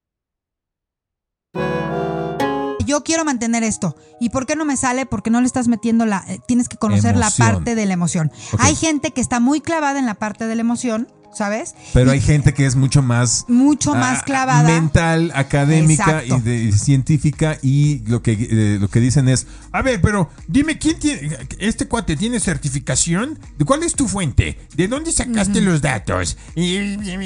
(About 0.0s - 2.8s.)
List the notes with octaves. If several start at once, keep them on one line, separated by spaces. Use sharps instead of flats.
D2 E3 F#3 B4 C#5
G4 F5
C#4 G#4 C6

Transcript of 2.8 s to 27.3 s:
yo quiero mantener esto. ¿Y por qué no me sale? Porque no le estás metiendo la. Eh, tienes que conocer emoción. la parte de la emoción. Okay. Hay gente que está muy clavada en la parte de la emoción, ¿sabes? Pero hay gente que es mucho más. Mucho más uh, clavada. Mental, académica y, de, y, científica. Y lo que, eh, lo que dicen es: A ver, pero dime, ¿quién tiene. Este cuate tiene certificación? ¿De cuál es tu fuente? ¿De dónde sacaste uh -huh. los datos? ¿Y,